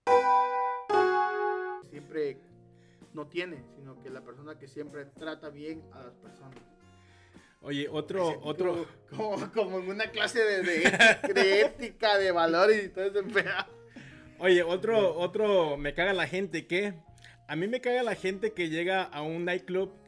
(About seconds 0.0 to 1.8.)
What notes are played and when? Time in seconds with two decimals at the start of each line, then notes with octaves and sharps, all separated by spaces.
0.07 B4 G5
0.89 F#4 G#4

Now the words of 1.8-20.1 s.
siempre no tiene, sino que la persona que siempre trata bien a las personas. Oye, otro, otro. Como, como en una clase de, de, de ética, de valores y todo ese pedo. Oye, otro, otro, me caga la gente que. A mí me caga la gente que llega a un nightclub